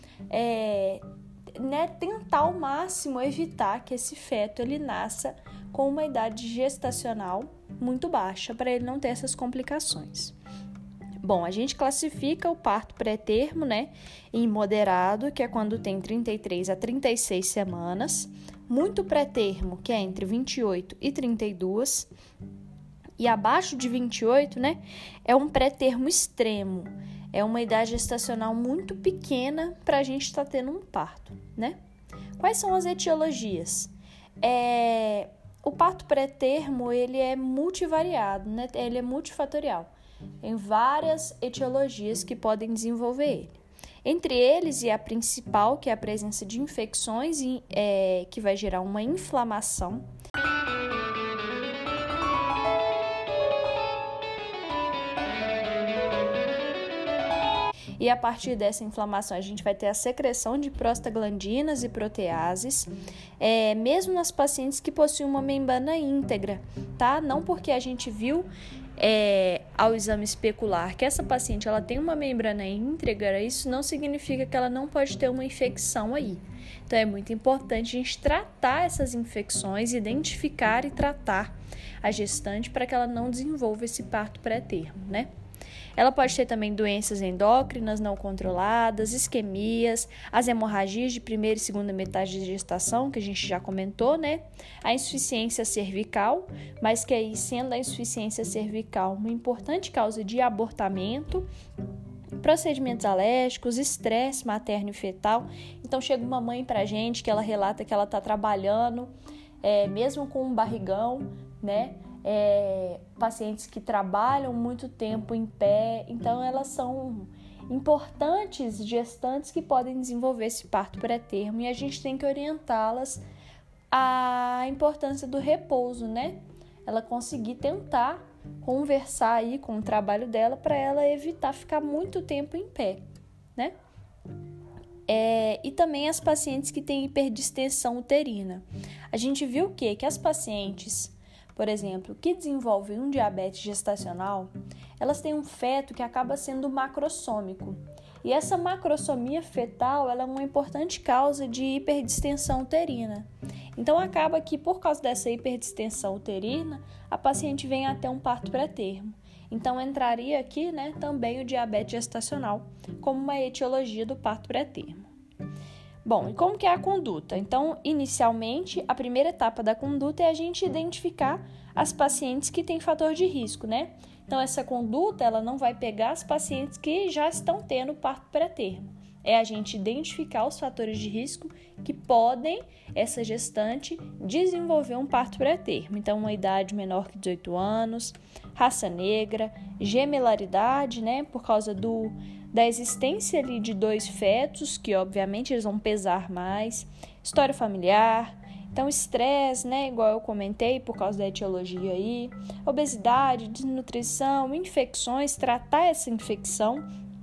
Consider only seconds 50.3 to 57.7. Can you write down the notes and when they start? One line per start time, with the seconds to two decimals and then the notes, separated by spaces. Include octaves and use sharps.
50.34 C#4 F#6
50.44 D4 E6
50.67 B3 E6
50.91 A3 D6
51.16 A3
51.39 G#3
51.51 B3
51.63 C#4
51.74 C#4
51.86 D4 E6
51.97 E6
52.09 D4 E6
52.17 E4
52.22 D4 C#6
52.33 C#4 B5
52.50 G#5
52.57 A4
52.65 E5
52.80 A4
52.92 G#4
53.02 A4
53.28 G#4 D5
53.40 C#5
53.52 G#4
53.64 G#4 G#5
53.76 A4 A5
54.23 A4
54.39 G#4
54.54 F#4
54.63 E4
54.70 D4 B5
54.94 C#4
55.17 D4 F#5
55.26 G#3
55.33 A3
55.41 E5
55.49 A3
55.64 G#3 E5
55.88 A3
55.96 B4
56.07 B4
56.12 G#3 C#5
56.35 B3
56.48 C#4
56.59 D4
56.75 F#4
56.91 E4
57.07 D4 E5
57.19 C#4 F#5
57.30 E4 G#5
57.42 G#4 A5
57.55 B5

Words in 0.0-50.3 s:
é, né, tentar ao máximo evitar que esse feto ele nasça com uma idade gestacional muito baixa para ele não ter essas complicações. Bom, a gente classifica o parto pré-termo, né, em moderado, que é quando tem 33 a 36 semanas, muito pré-termo, que é entre 28 e 32, e abaixo de 28, né, é um pré-termo extremo. É uma idade gestacional muito pequena para a gente estar tá tendo um parto, né? Quais são as etiologias? É, o parto pré-termo ele é multivariado, né? Ele é multifatorial em várias etiologias que podem desenvolver ele. Entre eles, e a principal, que é a presença de infecções, é, que vai gerar uma inflamação,